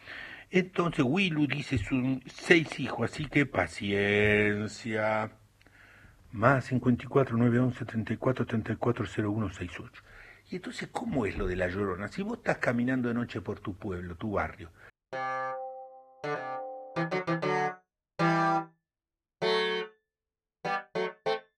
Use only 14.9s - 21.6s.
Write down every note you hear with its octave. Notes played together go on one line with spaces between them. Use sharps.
C3
D3
C3
C3 E3
D3 F#3
C3 E3
D3 F#3
E3 G3
F#3 A3
G3 B3
F#3 A3
A3 C4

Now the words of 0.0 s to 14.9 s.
Entonces Willu dice sus seis hijos, así que paciencia. Más 54 911 34 34 0168. Y entonces, ¿cómo es lo de la llorona? Si vos estás caminando de noche por tu pueblo, tu barrio,